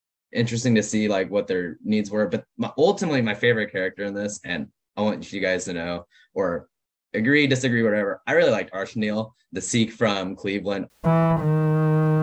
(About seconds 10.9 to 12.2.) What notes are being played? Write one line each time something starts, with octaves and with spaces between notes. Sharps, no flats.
E3
D#3